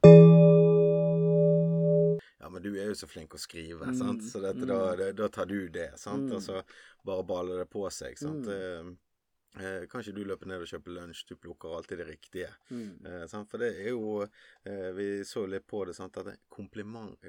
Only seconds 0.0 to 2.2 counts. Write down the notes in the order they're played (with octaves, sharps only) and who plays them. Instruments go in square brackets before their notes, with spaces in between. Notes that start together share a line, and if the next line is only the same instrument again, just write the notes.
[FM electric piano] E3 G#4 D5